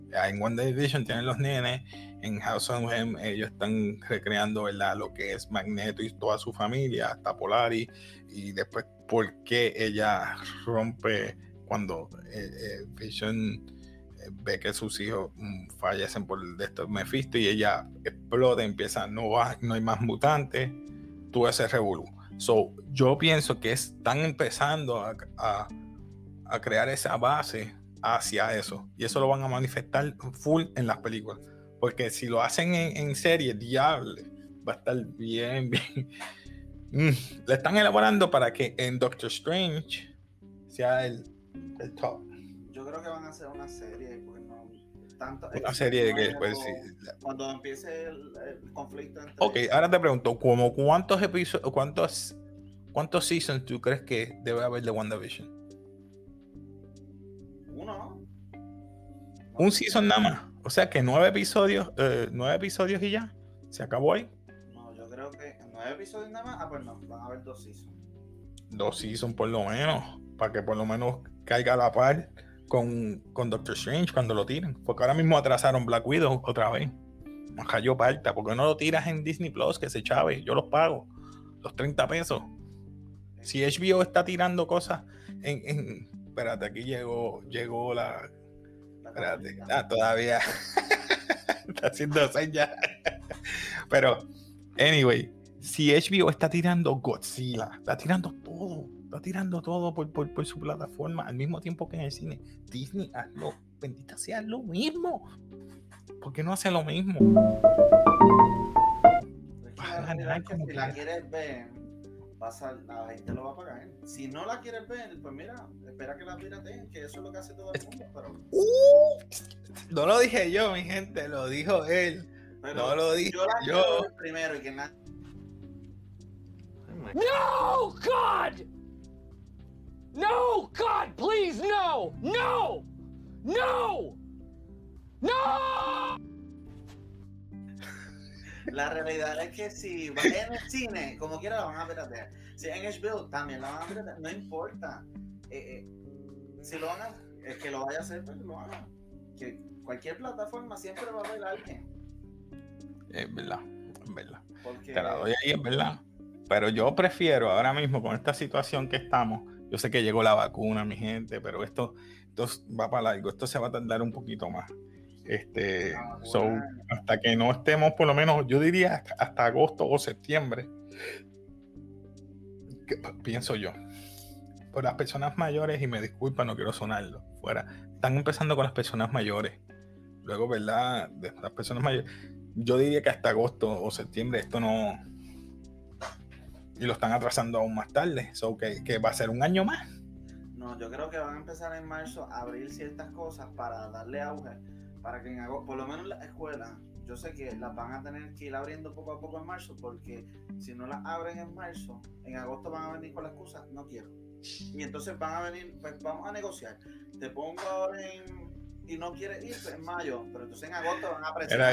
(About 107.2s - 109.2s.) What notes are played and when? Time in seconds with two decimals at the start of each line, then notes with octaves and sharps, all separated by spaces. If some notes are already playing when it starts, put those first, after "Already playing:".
Already playing: A2 G3
107.36 E5
107.64 E5
107.78 D5
107.92 E5
108.07 D6
108.20 A#2 G3 A#5
108.30 C6
108.39 A#5
108.76 A5
109.04 F5